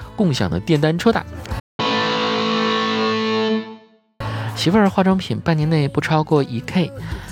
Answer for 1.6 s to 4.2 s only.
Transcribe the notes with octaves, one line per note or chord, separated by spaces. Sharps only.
A3 B4